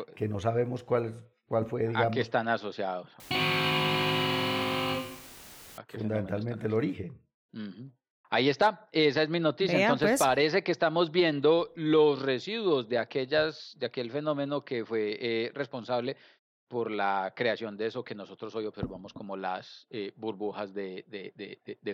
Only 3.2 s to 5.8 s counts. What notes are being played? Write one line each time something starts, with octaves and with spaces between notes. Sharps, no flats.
C4 F#4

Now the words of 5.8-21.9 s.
fundamentalmente el origen. Ahí está, esa es mi noticia. Entonces pues. parece que estamos viendo los residuos de aquellas, de aquel fenómeno que fue eh, responsable por la creación de eso que nosotros hoy observamos como las eh, burbujas de, de,